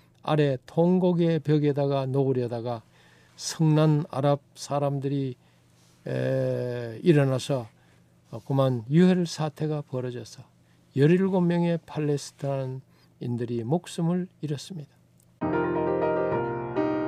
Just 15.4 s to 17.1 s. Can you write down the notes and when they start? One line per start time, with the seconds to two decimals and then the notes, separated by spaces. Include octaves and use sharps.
15.41 F2 C3 D#3 D#4 G4
15.53 F4 A#4
15.64 F4 A#4
15.75 A#4 D#5
15.87 G4 C5
16.01 A#4 D#5
16.16 G4 C5
16.31 C2 A#2 F4 A#4
16.76 D#4 G4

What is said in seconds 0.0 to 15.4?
아래 통곡의 벽에다가 놓으려다가 성난 아랍 사람들이 에, 일어나서 그만 유혈 사태가 벌어져서 17명의 팔레스타인들이 목숨을 잃었습니다.